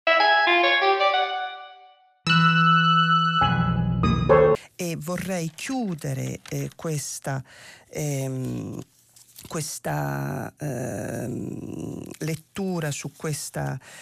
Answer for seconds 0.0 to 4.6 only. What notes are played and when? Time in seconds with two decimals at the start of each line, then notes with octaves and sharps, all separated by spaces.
0.07 E5
0.20 G#5
0.47 F4
0.63 C#5
0.82 G4
1.00 D5
1.13 F#5
2.27 E3 E6 F#6
3.41 B1 F2 E3 G#5
4.03 D#2 D#6
4.29 A4 C5 C#5